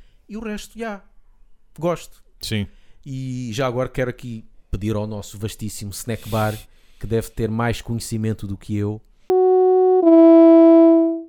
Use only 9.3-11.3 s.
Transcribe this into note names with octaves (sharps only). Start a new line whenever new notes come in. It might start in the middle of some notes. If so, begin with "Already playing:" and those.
Already playing: F#4
E4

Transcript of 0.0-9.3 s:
E o resto, já, gosto. Sim. E já agora quero aqui pedir ao nosso vastíssimo snack bar, que deve ter mais conhecimento do que eu,